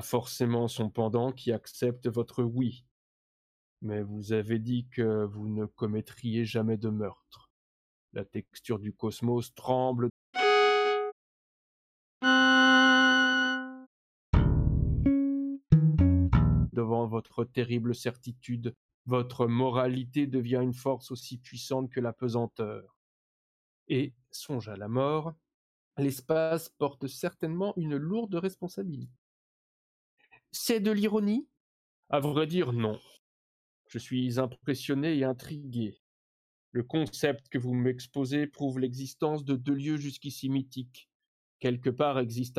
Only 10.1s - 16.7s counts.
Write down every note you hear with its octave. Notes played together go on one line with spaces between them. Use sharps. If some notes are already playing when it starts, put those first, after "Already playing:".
G#4 F#5
C4 F#6
D#1 C2 G2 D3
C#4
D#3 E3
F2 C#4
A#1 D#2